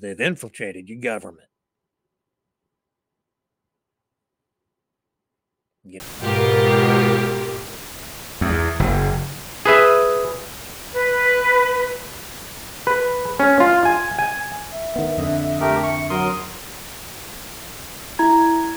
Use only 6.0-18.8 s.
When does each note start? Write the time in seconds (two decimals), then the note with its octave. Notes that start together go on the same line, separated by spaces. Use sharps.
6.21 G#2 B2 F4 G4 A#4
8.41 E2
8.80 F#1
9.66 G#4 B4 E5
10.92 B4
12.87 B4
13.40 C#4
13.60 F4
13.85 G#5
14.19 G#5
14.72 E5
14.96 D#3 B3
15.17 F2 D3 D#5
15.60 A3 G4 A#4
15.83 C#6
16.10 F#3 A#4 C6 D#6
18.19 E4 A#5 G#6